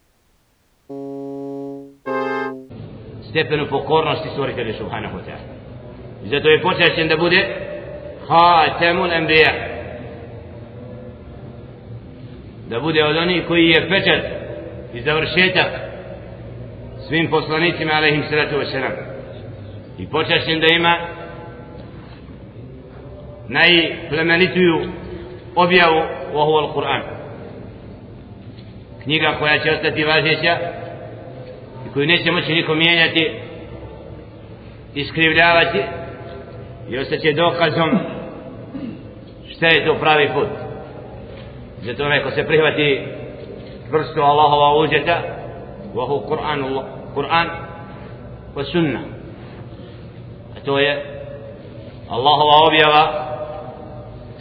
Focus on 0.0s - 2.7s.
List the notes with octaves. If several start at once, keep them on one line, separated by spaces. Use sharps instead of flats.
C#3
C3 G#4 A4 C5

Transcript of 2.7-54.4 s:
stepenu pokornosti stvoritelja subhanahu wa ta'ala zato je počašćen da bude hatemul anbiya da bude od onih koji je pečat i završetak svim poslanicima alaihim salatu wasalam i počašćen da ima najplemenituju objavu ovu al-Quran. Knjiga koja će ostati važeća i koju neće moći niko mijenjati iskrivljavati i ostaće dokazom šta je to pravi put zato onaj ko se prihvati vrstu Allahova uđeta vahu Kur'an Kur'an wa sunna a to je Allahova objava